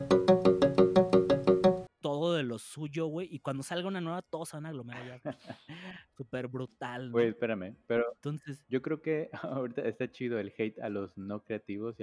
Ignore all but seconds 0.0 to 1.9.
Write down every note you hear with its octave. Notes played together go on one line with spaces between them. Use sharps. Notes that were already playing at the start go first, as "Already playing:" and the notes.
Already playing: C#3
F#2 B4
F#3
F#2
C#3
F#2
F#3
F#2
C#3
F#2
F#3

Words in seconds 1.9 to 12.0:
todo de lo suyo, güey. Y cuando salga una nueva, todos se van a aglomerar ya. Súper brutal, Güey, espérame. Pero Entonces, yo creo que ahorita está chido el hate a los no creativos y